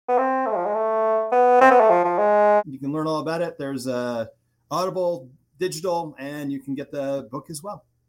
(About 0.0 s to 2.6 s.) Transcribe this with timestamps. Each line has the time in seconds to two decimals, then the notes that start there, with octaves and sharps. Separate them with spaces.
0.08 B3
0.18 C4
0.46 A3
0.52 G#3
0.56 F3
0.66 G#3
0.74 A3
1.32 B3
1.61 C4
1.71 B3
1.80 A3
1.90 F3
2.04 F3
2.18 G#3